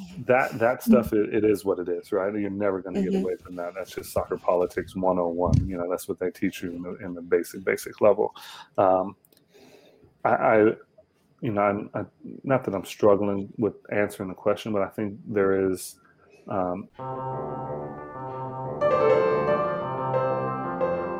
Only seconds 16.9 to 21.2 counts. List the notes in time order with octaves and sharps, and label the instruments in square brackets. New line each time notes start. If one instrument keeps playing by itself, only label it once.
[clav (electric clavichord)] C3
C3
D2
C3
D2
D4
D4
C3
C3
C3
D2
[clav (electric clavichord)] D2 [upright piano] D5
[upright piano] C5
[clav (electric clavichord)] C3 [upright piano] A4
[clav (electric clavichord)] F3 [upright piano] C5
[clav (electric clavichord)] D2
[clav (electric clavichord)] F3 [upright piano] D5
[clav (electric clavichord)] F3
C3
C3
[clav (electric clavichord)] C4 [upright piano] C5
[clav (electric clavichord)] C2
C4
F3
[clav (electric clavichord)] F2 [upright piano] C5
[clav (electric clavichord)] G3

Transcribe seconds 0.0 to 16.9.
that that stuff it, it is what it is, right? You're never going to get Mhm. away from that. That's just soccer politics 101. You know, that's what they teach you in the, in the basic basic level. Um, I, I you know, I'm, I, not that I'm struggling with answering the question, but I think there is um,